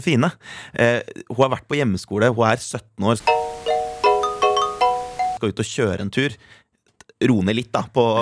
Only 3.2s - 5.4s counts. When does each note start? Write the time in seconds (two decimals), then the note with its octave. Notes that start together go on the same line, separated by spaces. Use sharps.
3.27 A#4 D#5 F#5 A#5
3.66 A#4 D#5 F#5
4.04 G#4 B4 D#5 F#5 B5
4.23 D#6
4.42 G#4 B4 D#5 F#5 C#6
4.57 C#6
4.62 D#6
4.81 B4 F#5 B5
5.19 F#5